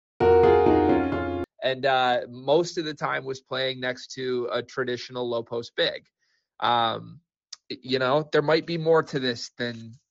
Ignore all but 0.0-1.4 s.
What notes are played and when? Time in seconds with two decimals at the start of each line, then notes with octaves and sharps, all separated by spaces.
0.20 F2 F#4 A#4
0.43 F2 F4 G#4
0.66 F2 D#4 F#4
0.89 F2 C#4 F4
1.12 F2 C#4 F4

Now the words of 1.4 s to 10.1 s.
and uh, most of the time was playing next to a traditional low post big. Um, you know, there might be more to this than